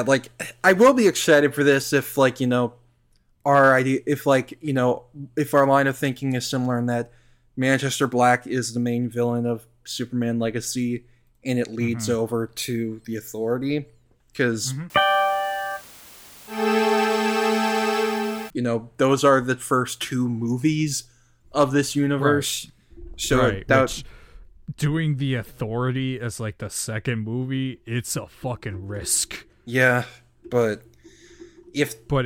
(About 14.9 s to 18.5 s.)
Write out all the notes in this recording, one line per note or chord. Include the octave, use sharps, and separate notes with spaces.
D5 G5
A3 G#4 A4 G5 E7